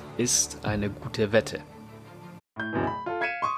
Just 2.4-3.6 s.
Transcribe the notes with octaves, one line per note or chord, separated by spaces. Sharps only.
A2 G6
D1 F#2 B2 E3
B5
F4 A4
F5 G#6 B6 C#7 D#7 E7
C6 C#6 D#6